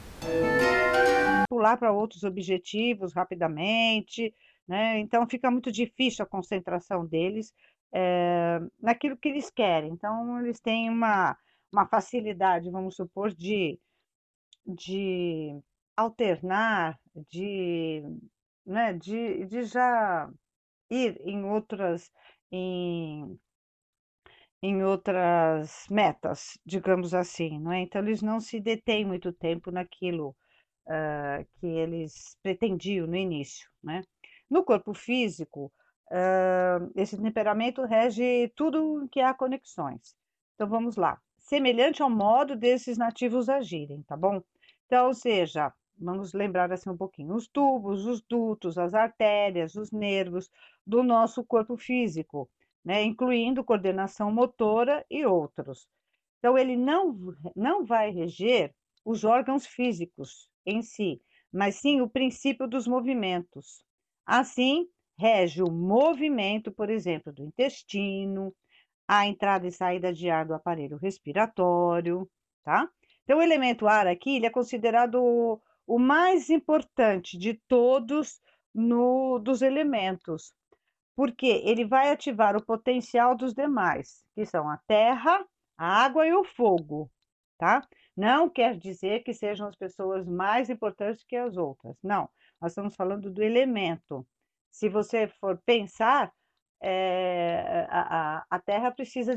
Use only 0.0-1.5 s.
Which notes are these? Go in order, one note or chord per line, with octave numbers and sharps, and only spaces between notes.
D#3 E3 A5
B3 C4 A4
F4 F#4 D#5 A5 A#5
F4 B4 F#5 G5
D4 F#4 G4 D5
G3 G#5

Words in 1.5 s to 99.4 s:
pular para outros objetivos rapidamente, né? Então, fica muito difícil a concentração deles é, naquilo que eles querem. Então, eles têm uma, uma facilidade, vamos supor, de de alternar, de, né, de, de já ir em outras, em, em outras metas, digamos assim, não é? Então eles não se detêm muito tempo naquilo uh, que eles pretendiam no início, né? No corpo físico, uh, esse temperamento rege tudo que há conexões. Então vamos lá. Semelhante ao modo desses nativos agirem, tá bom? Então, ou seja, vamos lembrar assim um pouquinho, os tubos, os dutos, as artérias, os nervos do nosso corpo físico, né, incluindo coordenação motora e outros. Então, ele não, não vai reger os órgãos físicos em si, mas sim o princípio dos movimentos. Assim, rege o movimento, por exemplo, do intestino, a entrada e saída de ar do aparelho respiratório, tá? Então, o elemento ar aqui ele é considerado o mais importante de todos no, dos elementos, porque ele vai ativar o potencial dos demais, que são a terra, a água e o fogo, tá? Não quer dizer que sejam as pessoas mais importantes que as outras, não. Nós estamos falando do elemento. Se você for pensar, é, a, a, terra precisa